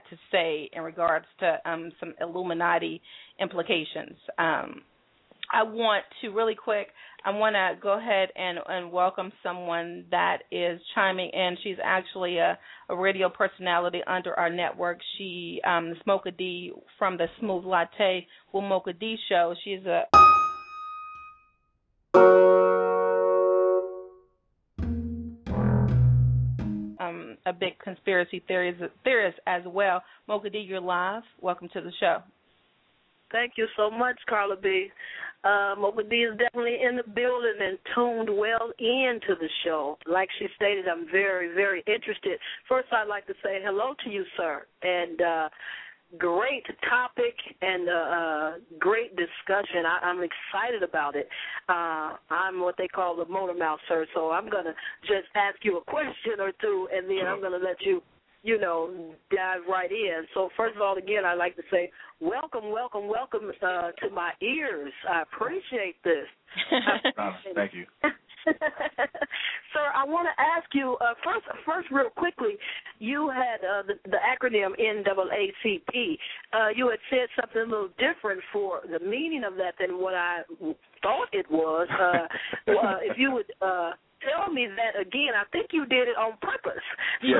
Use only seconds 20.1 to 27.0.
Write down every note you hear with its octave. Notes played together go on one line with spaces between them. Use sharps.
D#6
F#3 F#4 A#4
E2 A#3
E1 G3
C2 B2
G#3 D#4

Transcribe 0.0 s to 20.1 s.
to say in regards to um some Illuminati implications. Um I want to really quick. I want to go ahead and and welcome someone that is chiming in. She's actually a, a radio personality under our network. She um Smoka D from the Smooth Latte with Mocha D show. She's a